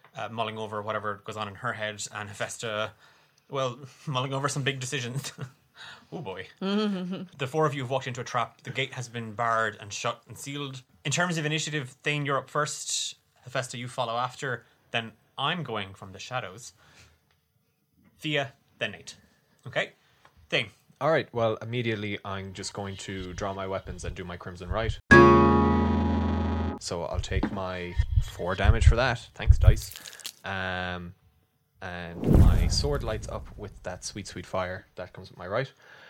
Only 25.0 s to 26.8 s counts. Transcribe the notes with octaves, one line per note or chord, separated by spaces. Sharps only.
E2 C#3 G#3 A#3 C#4 F4 G#6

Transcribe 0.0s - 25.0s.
uh, mulling over whatever goes on in her head, and Hephaestus, well, mulling over some big decisions. oh boy. the four of you have walked into a trap. The gate has been barred and shut and sealed. In terms of initiative, Thane, you're up first. Hephaestus, you follow after. Then I'm going from the shadows. Thea, then Nate. Okay? Thane. All right. Well, immediately I'm just going to draw my weapons and do my crimson rite.